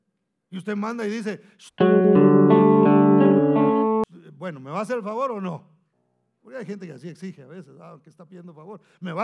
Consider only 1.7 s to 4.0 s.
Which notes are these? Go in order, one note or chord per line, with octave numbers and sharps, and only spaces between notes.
F#3 G#3
G#3
D3 G3
A3
D3
C#4
A3